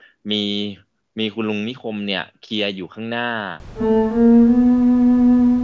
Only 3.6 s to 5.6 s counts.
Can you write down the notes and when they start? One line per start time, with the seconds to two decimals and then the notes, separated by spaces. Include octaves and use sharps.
3.78 A3
4.14 A#3
4.50 B3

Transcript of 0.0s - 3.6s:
มีมีคุณลุงนิคมเนี่ย เคลียร์อยู่ข้างหน้า